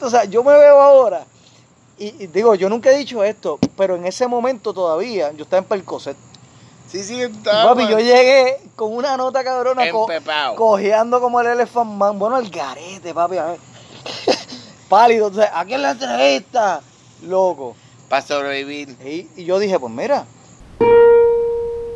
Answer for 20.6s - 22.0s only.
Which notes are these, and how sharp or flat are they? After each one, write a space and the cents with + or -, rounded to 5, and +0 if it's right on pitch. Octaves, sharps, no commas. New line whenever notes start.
A#4 +10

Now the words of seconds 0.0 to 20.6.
O sea, yo me veo ahora. Y, y digo, yo nunca he dicho esto, pero en ese momento todavía yo estaba en Percocet. Sí, sí, está. papi, yo llegué con una nota cabrona, co- cojeando como el Elephant Man. Bueno, el garete, papi. a ver. Pálido. O sea, aquí en la entrevista. Loco. Para sobrevivir. Y, y yo dije, pues mira,